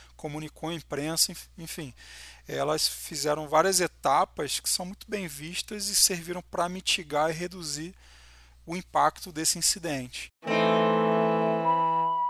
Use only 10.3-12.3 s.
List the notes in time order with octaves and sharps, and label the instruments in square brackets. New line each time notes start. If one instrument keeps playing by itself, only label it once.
[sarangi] E3 [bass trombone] A3 [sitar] C4 D#4
[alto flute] B5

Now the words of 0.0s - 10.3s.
comunicou à imprensa, enfim. Elas fizeram várias etapas que são muito bem vistas e serviram para mitigar e reduzir o impacto desse incidente.